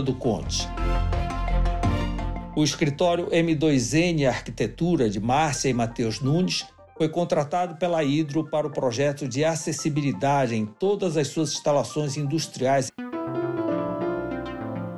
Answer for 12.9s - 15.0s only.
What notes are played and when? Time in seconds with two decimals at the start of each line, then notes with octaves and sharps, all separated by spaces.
12.98 B3
13.12 B3 E4
13.27 C3
13.35 F4
13.42 C3
13.57 A2 E4
13.68 F3 D4
13.78 E4
13.87 B1
14.01 F3 F4
14.16 B1
14.31 C4
14.46 C4
14.61 A2
14.76 F3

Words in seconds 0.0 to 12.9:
do Conde. O escritório M2N Arquitetura de Márcia e Matheus Nunes foi contratado pela Hidro para o projeto de acessibilidade em todas as suas instalações industriais